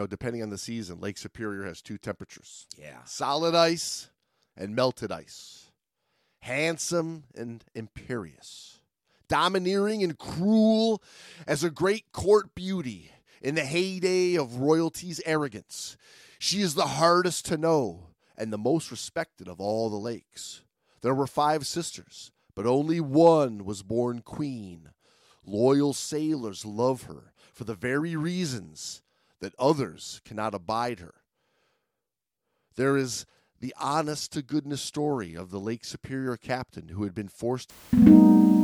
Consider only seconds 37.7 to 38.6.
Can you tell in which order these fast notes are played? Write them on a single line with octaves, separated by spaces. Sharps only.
B3 A3 G3 D#4 C4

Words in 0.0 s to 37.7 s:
know, depending on the season, Lake Superior has two temperatures Yeah. solid ice and melted ice, handsome and imperious, domineering and cruel as a great court beauty in the heyday of royalty's arrogance. She is the hardest to know and the most respected of all the lakes. There were five sisters, but only one was born queen. Loyal sailors love her for the very reasons that others cannot abide her. There is the honest to goodness story of the Lake Superior captain who had been forced